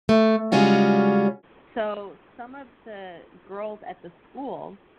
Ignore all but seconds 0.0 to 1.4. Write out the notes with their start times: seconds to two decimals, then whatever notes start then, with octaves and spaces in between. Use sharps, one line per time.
0.09 A3
0.52 C#3 G3 G#3 C#4 F4 F#4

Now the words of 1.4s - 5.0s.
So some of the girls at the school